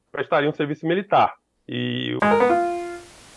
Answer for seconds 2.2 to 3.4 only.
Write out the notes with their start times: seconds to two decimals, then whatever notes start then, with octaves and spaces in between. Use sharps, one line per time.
2.22 G#3
2.31 A#4
2.40 B3
2.49 F4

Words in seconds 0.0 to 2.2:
prestariam serviço militar. E